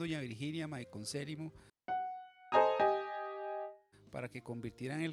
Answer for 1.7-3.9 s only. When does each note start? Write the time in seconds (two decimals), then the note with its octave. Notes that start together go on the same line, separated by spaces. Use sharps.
1.88 F#5
2.52 A4 C5 D#5 G#5 A#5 D#6
2.79 G4 D#5 G#5